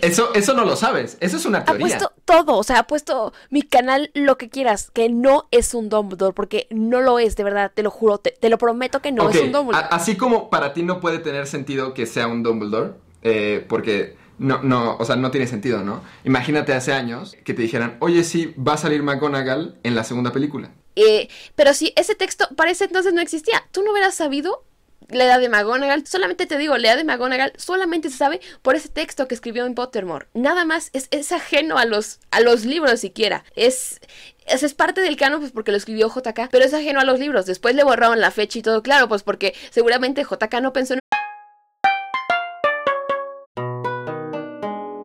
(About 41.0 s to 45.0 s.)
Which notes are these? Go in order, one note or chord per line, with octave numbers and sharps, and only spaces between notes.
G#5
G5
C6
F5
D5
C#5
C#5
B2
B4
D#3
D4
G#3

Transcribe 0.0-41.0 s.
Eso, eso no lo sabes, eso es una Ha teoría. puesto todo, o sea, ha puesto mi canal lo que quieras, que no es un Dumbledore, porque no lo es, de verdad, te lo juro, te, te lo prometo que no es un Dumbledore. a- así como para ti no puede tener sentido que sea un Dumbledore, eh, porque no, no, o sea, no tiene sentido, ¿no? Imagínate hace años que te dijeran, oye, sí, va a salir McGonagall en la segunda película. Eh, pero si ese texto para ese entonces no existía, tú no hubieras sabido la edad de McGonagall. Solamente te digo, la edad de McGonagall solamente se sabe por ese texto que escribió en Pottermore. Nada más es, es ajeno a los, a los libros siquiera. Es, es, es parte del canon pues porque lo escribió JK, pero es ajeno a los libros. Después le borraron la fecha y todo, claro, pues porque seguramente JK no pensó en